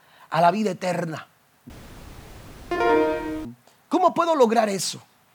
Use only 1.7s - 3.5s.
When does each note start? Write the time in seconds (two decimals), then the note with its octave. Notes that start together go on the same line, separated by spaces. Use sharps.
2.71 F4
2.80 A#4
2.89 D#4